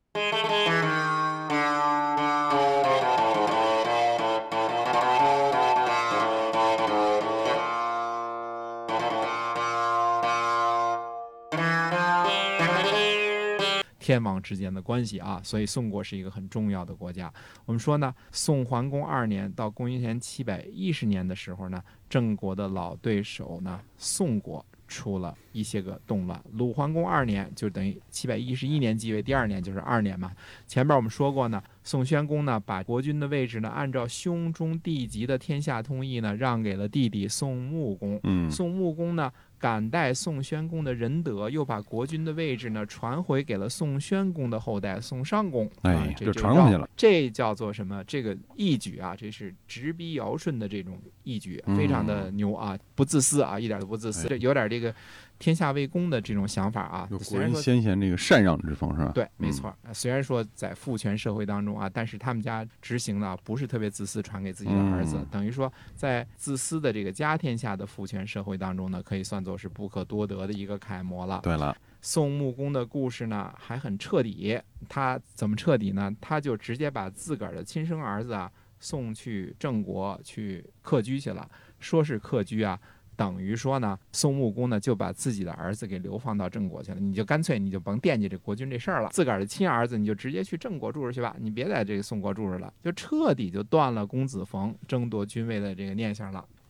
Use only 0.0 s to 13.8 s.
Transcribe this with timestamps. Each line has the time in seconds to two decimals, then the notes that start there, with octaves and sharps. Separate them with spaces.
0.15 G#3
0.32 A3
0.44 A3
0.49 G#3
0.66 E3
0.82 D#3
1.50 D3
2.17 D3
2.50 C#3
2.84 C3
3.01 B2
3.18 A2
3.34 G#2
3.47 A#2
3.51 A2
3.85 A#2
4.18 A2
4.52 A2
4.69 A#2
4.85 B2
4.93 A#2
5.01 B2
5.19 C#3
5.52 B2
5.76 B2
5.87 A#2
6.11 G#2
6.20 A2
6.53 A2
6.78 A2
6.87 G#2
7.21 A2
7.45 B2
7.54 A#2
8.88 A2
8.99 A#2
9.10 A2
9.22 A#2
9.56 A#2
10.23 A#2
11.52 D#3
11.57 E3
11.91 F3
12.24 G3
12.59 E3
12.67 F3
12.75 F#3
12.84 G3
12.92 G#3
13.59 G3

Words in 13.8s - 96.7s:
天王之间的关系啊，所以宋国是一个很重要的国家。我们说呢，宋桓公二年到公元前七百一十年的时候呢，郑国的老对手呢，宋国。出了一些个动乱，鲁桓公二年就等于七百一十一年继位，第二年就是二年嘛。前边我们说过呢，宋宣公呢把国君的位置呢按照兄终弟及的天下通义呢让给了弟弟宋穆公。嗯，宋穆公呢感戴宋宣公的仁德，又把国君的位置呢传回给了宋宣公的后代宋商公。哎啊、这就传过去了。这叫做什么？这个义举啊，这是直逼尧舜的这种义举，嗯非常的牛啊，不自私啊，一点都不自私，哎这有点这个天下为公的这种想法啊有。国人先贤这个禅让之风是吧？对，没嗯错。啊虽然说在父权社会当中啊，但是他们家执行的啊不是特别自私，传给自己的儿子，嗯等于说在自私的这个家天下的父权社会当中呢，可以算作是不可多得的一个楷模了。对了，宋穆公的故事呢还很彻底，他怎么彻底呢？他就直接把自个儿的亲生儿子啊送去郑国去客居去了，说是客居啊。等于说呢，宋穆公呢就把自己的儿子给流放到郑国去了，你就干脆你就甭惦记这国君这事儿了，自个儿的亲儿子你就直接去郑国住着去吧，你别在这个宋国住着了，就彻底就断了公子冯争夺君位的这个念想了。